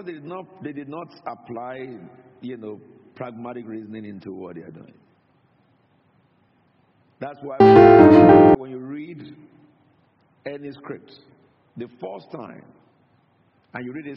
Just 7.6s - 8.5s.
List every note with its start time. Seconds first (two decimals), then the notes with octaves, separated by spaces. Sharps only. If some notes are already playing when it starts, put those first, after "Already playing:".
Already playing: A2 G4
7.76 A3 F4
7.99 G2 D#4
8.14 F4
8.22 F3
8.29 G4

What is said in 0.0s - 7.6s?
they did not, they did not apply, you know, pragmatic reasoning into what they are doing. That's why